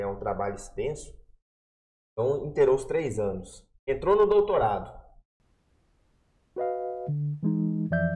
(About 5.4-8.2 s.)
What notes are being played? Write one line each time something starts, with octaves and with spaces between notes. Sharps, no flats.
F#4 B4 D#5 F5
D3
E3 G#3 D#4
F2 E3 F3 D5 E5 G6